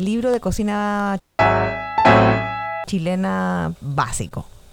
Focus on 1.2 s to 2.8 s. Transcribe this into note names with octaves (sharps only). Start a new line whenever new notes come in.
G#1 G#2 F#3 E5 G#5
A5
A1 A2 F#3 C4 E5 G#5